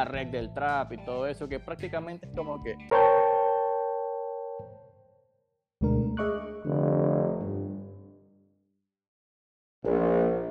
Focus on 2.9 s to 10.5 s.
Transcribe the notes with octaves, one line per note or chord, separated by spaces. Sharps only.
A#4 C5 C#5 G5 A5 G6
D2 B2 G#3 A3 D4 A#4
A3
G#4 D#5 E5 C#6 D6 F#6
F1 D3
G2
A#1